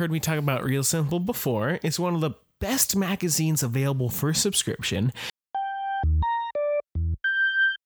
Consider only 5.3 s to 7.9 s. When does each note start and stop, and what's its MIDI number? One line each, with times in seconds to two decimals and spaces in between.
5.55 6.03 79
6.03 6.22 39
6.22 6.50 82
6.55 6.80 74
6.95 7.14 40
7.24 7.75 91